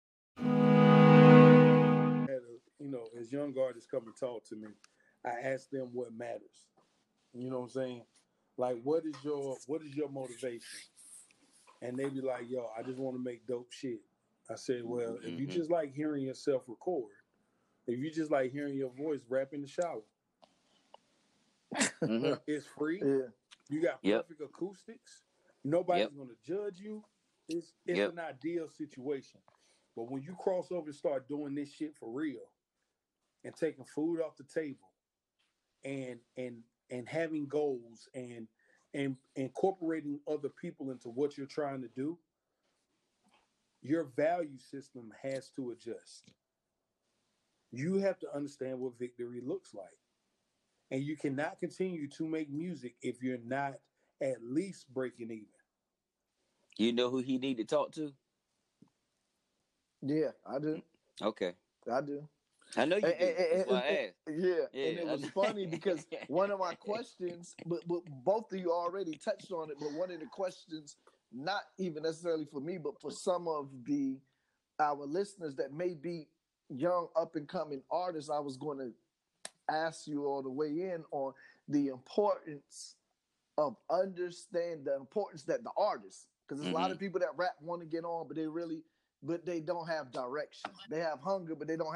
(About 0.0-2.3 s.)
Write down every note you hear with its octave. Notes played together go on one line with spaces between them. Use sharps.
D#3 G#3 B3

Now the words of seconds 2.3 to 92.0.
had a you know, as young artists come and talk to me, I ask them what matters. You know what I'm saying? Like, what is your what is your motivation? And they be like, "Yo, I just want to make dope shit." I said, "Well, if you Mhm. just like hearing yourself record, if you just like hearing your voice rap in the shower, Mhm. it's free. Yeah. You got Yep. perfect acoustics. Nobody's Yep. going to judge you. It's it's Yep. an ideal situation. But when you cross over and start doing this shit for real and taking food off the table and and and having goals and and incorporating other people into what you're trying to do, your value system has to adjust. You have to understand what victory looks like. And you cannot continue to make music if you're not at least breaking even. You know who he need to talk to? Yeah, I do. Okay. I do. I know you And- do. and- That's and- why I and- asked. yeah, Yeah, and it was funny because one of my questions, but, but both of you already touched on it. But one of the questions, not even necessarily for me, but for some of the our listeners that may be young up and coming artists, I was going to ask you all to weigh in on the importance of understand the importance that the artists, because there's a lot of mm-hmm. people that rap want to get on, but they really, but they don't have direction. They have hunger, but they don't